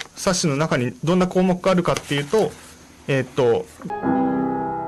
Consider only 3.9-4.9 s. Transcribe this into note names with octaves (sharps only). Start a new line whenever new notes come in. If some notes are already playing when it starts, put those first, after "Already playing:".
Already playing: G#4 G#5
C2 C3 E3